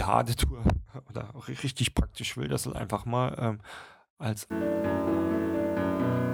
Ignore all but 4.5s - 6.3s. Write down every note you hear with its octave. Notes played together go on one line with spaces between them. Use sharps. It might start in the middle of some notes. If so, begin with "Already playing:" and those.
Already playing: F#2 E3 A3
D4
F#2
E3
A3
D4
F#2
B2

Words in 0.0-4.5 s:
harte Tour oder richtig praktisch will, das soll einfach mal ähm, als